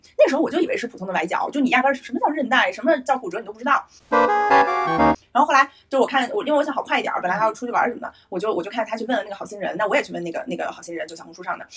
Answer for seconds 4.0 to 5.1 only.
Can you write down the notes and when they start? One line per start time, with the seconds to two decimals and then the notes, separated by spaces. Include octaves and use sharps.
4.12 A#3 D4 B4 C5
4.28 G#4
4.50 C#4 G4 B4 F5 G#5 A5
4.67 F#4 F5 D6
4.87 E3 G5 C#6
4.98 D#2 A#3 C#4 D#4 F5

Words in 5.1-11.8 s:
然后后来就我看我因为我想好快一点儿，本来还要出去玩儿什么的，我就我就看他去问了那个好心人，那我也去问那个那个好心人，就小红书上的。